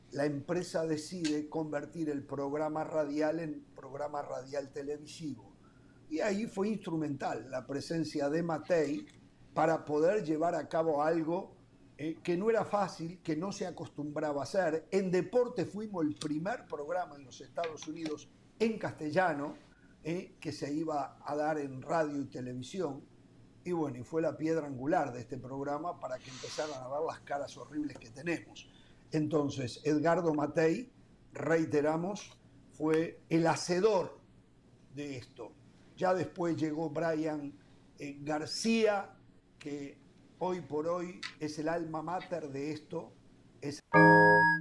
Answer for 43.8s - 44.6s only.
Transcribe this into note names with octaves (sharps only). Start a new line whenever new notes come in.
G#2 E3 D#4 A#5 G#6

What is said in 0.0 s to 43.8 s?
la empresa decide convertir el programa radial en programa radial televisivo. Y ahí fue instrumental la presencia de Matei para poder llevar a cabo algo eh, que no era fácil, que no se acostumbraba a hacer. En deporte fuimos el primer programa en los Estados Unidos en castellano que se iba a dar en radio y televisión. Y bueno, y fue la piedra angular de este programa para que empezaran a ver las caras horribles que tenemos. Entonces, Edgardo Matei, reiteramos, fue el hacedor de esto. Ya después llegó Brian eh, García, que hoy por hoy es el alma mater de esto, es